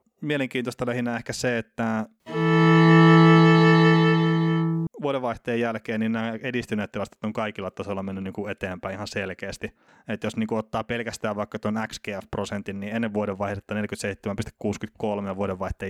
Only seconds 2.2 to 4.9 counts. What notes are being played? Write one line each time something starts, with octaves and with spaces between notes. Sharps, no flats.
E3 A4